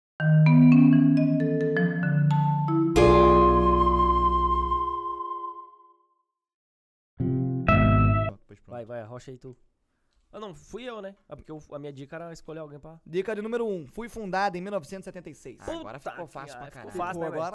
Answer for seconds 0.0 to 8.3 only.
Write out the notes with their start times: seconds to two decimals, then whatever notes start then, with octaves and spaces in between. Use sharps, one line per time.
0.20 D#3
0.46 B3
0.72 C#4
0.93 E3
1.17 D#5
1.40 A4
1.61 A4
1.77 F3
2.03 D3
2.31 A5
2.68 E4
2.96 B1 F4 G#4 D5 C6
7.20 C3 F3
7.68 G#1 G#2 B2 E5